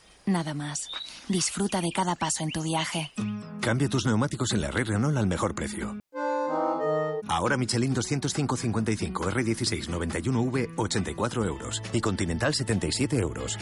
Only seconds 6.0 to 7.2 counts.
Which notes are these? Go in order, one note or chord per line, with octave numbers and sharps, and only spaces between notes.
D4 C5
E3 C4 D#4
D#3 A4 D#5